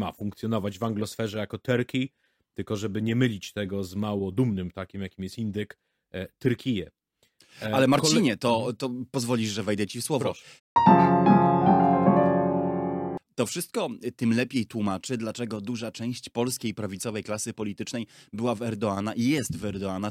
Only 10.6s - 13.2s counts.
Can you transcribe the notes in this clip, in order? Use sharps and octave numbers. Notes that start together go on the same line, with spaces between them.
A#5
F#2 C#3 F3 A5
F#2 C#3 F3 G#5
F#5
F#2 C#3 F3 G5
F5
C5
F#2 C#3 F3 C#5
D5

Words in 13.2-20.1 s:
To wszystko tym lepiej tłumaczy, dlaczego duża część polskiej prawicowej klasy politycznej była w Erdoana i jest w Erdoana